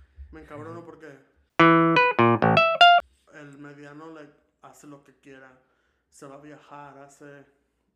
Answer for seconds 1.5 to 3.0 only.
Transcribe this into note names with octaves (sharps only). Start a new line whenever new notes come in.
E3
B4
A#2
A1
E5
F5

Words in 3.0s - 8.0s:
el mediano like, hace lo que quiera. Se va a viajar, hace.